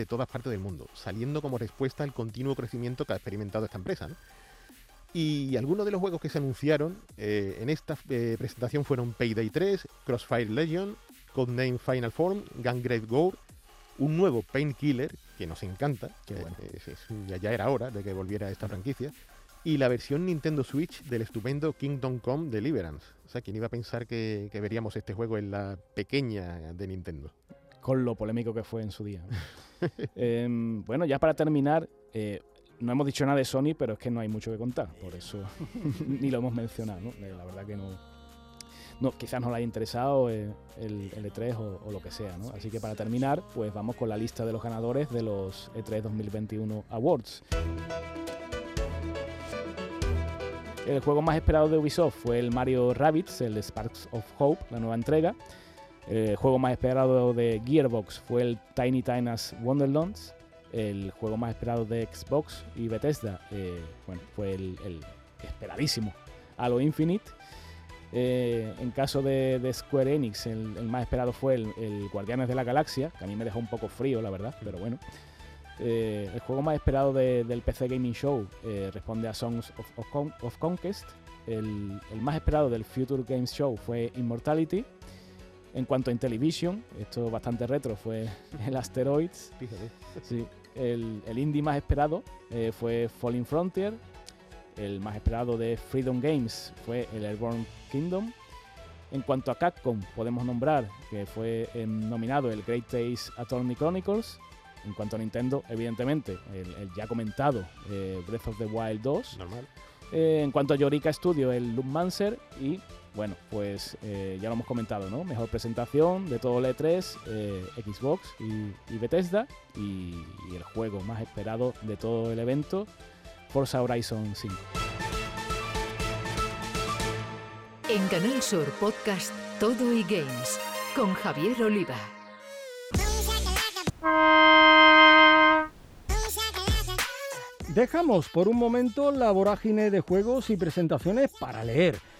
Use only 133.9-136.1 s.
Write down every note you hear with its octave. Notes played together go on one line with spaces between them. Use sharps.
D#4 C6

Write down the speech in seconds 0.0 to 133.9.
de todas partes del mundo, saliendo como respuesta al continuo crecimiento que ha experimentado esta empresa. Y algunos de los juegos que se anunciaron eh, en esta eh, presentación fueron Payday 3, Crossfire Legion, Codename Final Form, Gangrave Gore, un nuevo Painkiller, que nos encanta, que ya, era hora de que volviera esta franquicia, y la versión Nintendo Switch del estupendo Kingdom Come Deliverance. O ¿quién iba a pensar que, veríamos este juego en la pequeña de Nintendo? Con lo polémico que fue en su día. Em, bueno, ya para terminar, eh, no hemos dicho nada de Sony, pero es que no hay mucho que contar, por eso ni lo hemos mencionado, ¿no? La verdad que no, no quizás no le haya interesado eh, el, E3 o, lo que sea, ¿no? Así que para terminar, pues vamos con la lista de los ganadores de los E3 2021 Awards. El juego más esperado de Ubisoft fue el Mario Rabbids, el Sparks of Hope, la nueva entrega. El juego más esperado de Gearbox fue el Tiny Tina's Wonderlands. El juego más esperado de Xbox y Bethesda eh, bueno, fue el, esperadísimo Halo Infinite. Eh, en caso de, Square Enix, el, más esperado fue el, Guardianes de la Galaxia, que a mí me dejó un poco frío, la verdad, pero bueno. Eh, el juego más esperado del PC Gaming Show eh, responde a Songs of, Conquest. El, más esperado del Future Games Show fue Immortality. En cuanto a Intellivision, esto bastante retro, fue el Asteroids. Sí, el, indie más esperado eh, fue Falling Frontier. El más esperado de Freedom Games fue el Airborne Kingdom. En cuanto a Capcom, podemos nombrar que fue nominado el Great Days Attorney Chronicles. En cuanto a Nintendo, evidentemente, el, ya comentado eh, Breath of the Wild 2. Normal. Eh, en cuanto a Yorika Studio, el Loopmancer. Y bueno, pues eh, ya lo hemos comentado, ¿no? Mejor presentación de todo el E3, Xbox y, Bethesda. Y, y, el juego más esperado de todo el evento, Forza Horizon 5. En Canal Sur Podcast Todo y Games con Javier Oliva.